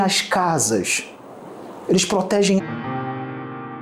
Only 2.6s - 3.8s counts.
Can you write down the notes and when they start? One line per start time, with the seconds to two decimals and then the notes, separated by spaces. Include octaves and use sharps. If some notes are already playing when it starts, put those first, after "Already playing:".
Already playing: A2 D#3
2.68 A#2
2.84 C3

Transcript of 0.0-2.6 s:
as casas, eles protegem